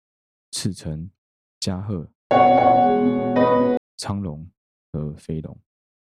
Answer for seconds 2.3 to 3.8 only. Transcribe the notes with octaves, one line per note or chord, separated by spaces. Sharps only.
B2 C#5 F#5
B2
C#5 F#5
B2
G#3
B2
B2
B2 B4 D#5
B2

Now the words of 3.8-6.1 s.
昌隆和飞龙。